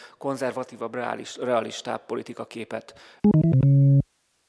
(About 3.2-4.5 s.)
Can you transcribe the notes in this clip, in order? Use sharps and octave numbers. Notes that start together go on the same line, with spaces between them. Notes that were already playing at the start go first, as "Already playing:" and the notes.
G#3
D#3
E3
C3
C#3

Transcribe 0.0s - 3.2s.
konzervatívabb, realist, realistább politikaképet